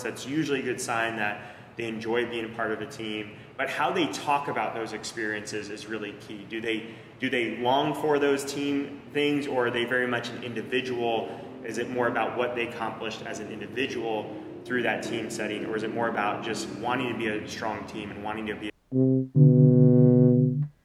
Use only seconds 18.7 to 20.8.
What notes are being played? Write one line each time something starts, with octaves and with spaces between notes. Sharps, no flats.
C3
B2 D3